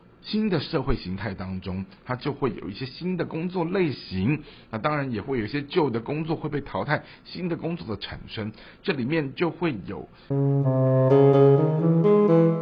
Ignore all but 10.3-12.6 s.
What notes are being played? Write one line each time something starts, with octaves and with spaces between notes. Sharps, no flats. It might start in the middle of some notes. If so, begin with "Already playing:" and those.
Already playing: C#3
C3
C#3
C#3
D#3
E3
G#3
E3